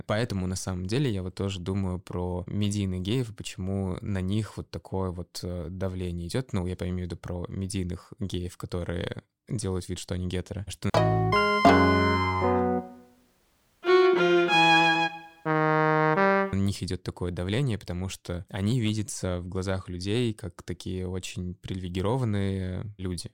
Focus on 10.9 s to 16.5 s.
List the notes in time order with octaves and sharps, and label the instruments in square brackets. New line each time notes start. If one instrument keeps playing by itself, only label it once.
[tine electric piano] A1 F#4 [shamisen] E4 D#5
[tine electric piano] G#3 F6 [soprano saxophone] C6
[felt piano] F#2 [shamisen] D#3 G4 F5 [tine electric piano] G#3 F#6
[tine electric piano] F#3 B3
[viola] F4 F#4
F3 F4
E3 G#5
[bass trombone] D#3
G3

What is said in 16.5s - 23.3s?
на них идет такое давление, потому что они видятся в глазах людей как такие очень привилегированные люди.